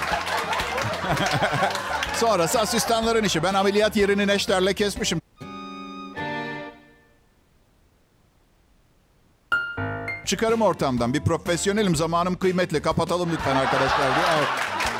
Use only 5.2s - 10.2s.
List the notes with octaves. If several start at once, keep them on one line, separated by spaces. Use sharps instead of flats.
F#3 G3 C#4 D#6
A2 D3 F#3 A#3 D4 G4 A5
F6
G#1
C7